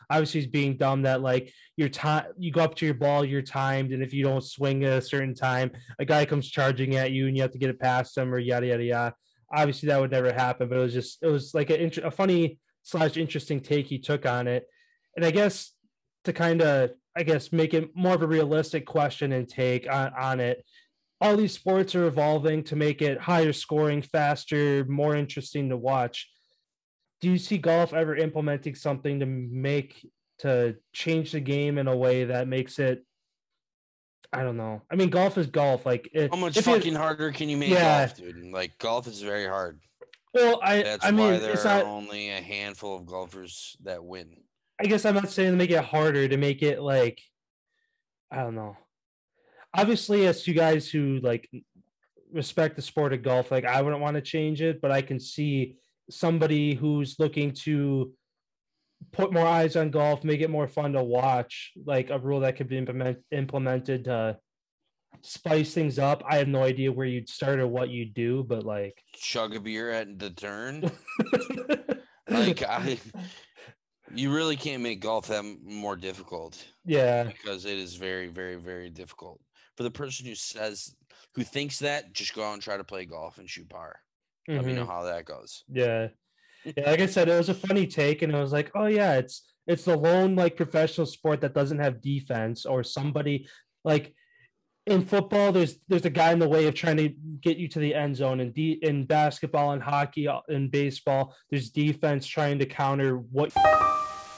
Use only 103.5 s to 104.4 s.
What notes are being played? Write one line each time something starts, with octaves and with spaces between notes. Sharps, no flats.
G5
D#5
D#6
D6